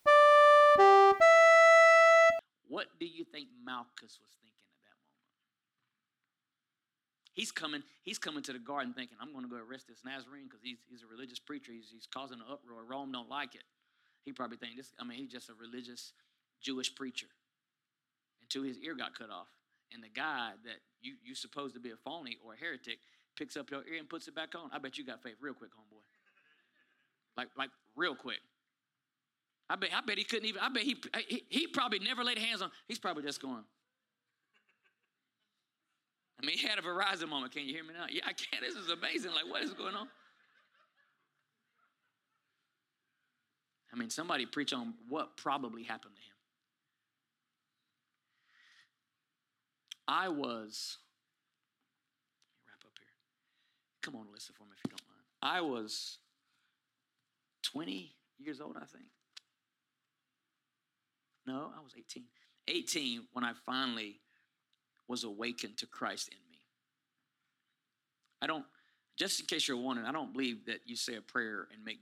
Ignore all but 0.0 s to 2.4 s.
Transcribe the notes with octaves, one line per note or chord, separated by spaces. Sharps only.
D5
G4
E5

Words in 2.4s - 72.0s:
What do you think Malchus was thinking moment? He's coming, he's coming to the garden thinking, I'm going to go arrest this Nazarene because he's, he's a religious preacher. He's, he's causing an uproar. Rome don't like it. He probably think this, I mean, he's just a religious Jewish preacher. Until his ear got cut off. And the guy that you you supposed to be a phony or a heretic picks up your ear and puts it back on. I bet you got faith real quick, homeboy. Like like real quick. I bet I bet he couldn't even. I bet he he, he probably never laid hands on. He's probably just going. I mean, he had a Verizon moment. Can you hear me now? Yeah, I can. This is amazing. Like, what is going on? I mean, somebody preach on what probably happened to him. I was, wrap up here. Come on, listen for me if you don't mind. I was 20 years old, I think. No, I was 18. 18 when I finally was awakened to Christ in me. I don't, just in case you're wondering, I don't believe that you say a prayer and make